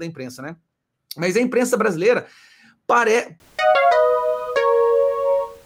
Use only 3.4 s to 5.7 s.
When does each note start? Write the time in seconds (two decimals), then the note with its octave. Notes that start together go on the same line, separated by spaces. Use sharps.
3.59 D#5 F#5
3.75 C#5 F5
3.91 B4 D#5
4.56 A#4 C#5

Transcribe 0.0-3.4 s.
da imprensa, né? Mas a imprensa brasileira, pare,